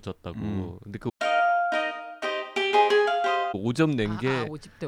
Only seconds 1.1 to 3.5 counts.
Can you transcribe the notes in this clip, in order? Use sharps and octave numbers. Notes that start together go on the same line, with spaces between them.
D#4 A#4 D#5 F5
D#4 A#4 D#5
D#4 G4 C5 D#5
G4 G5
D#4 G4 G#4 C5 G#5
G#4 G#5
F5
G4 C5 D#5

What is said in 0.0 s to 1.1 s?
졌다고. 음. 근데 그